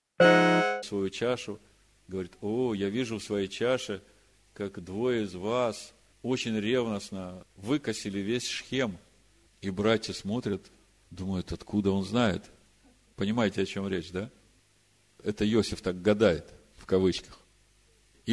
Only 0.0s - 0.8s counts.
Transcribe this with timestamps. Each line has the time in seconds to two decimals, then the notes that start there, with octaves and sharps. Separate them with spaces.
0.20 F3 G#3 D#4 C5 E5 F#5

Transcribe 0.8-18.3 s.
свою чашу, говорит, о, я вижу в своей чаше, как двое из вас очень ревностно выкосили весь Шхем. И братья смотрят, думают, откуда он знает. Понимаете, о чем речь, да? Это Иосиф так гадает, в кавычках. И